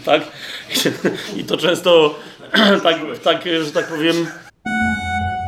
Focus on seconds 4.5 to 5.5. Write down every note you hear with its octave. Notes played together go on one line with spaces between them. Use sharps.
A3 F#5
F2 G#3
F#2